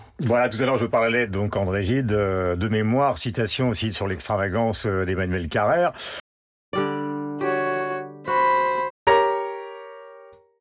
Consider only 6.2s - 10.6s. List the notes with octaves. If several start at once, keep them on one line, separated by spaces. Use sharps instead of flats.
D3 G3 D5
F#4 G4 C#5
F#4 C5 B5
G4 A#4 C#5 A#5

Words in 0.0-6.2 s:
Voilà, tout à l'heure, je parlais donc André Gide euh, de mémoire, citation aussi sur l'extravagance euh, d'Emmanuel Carrère.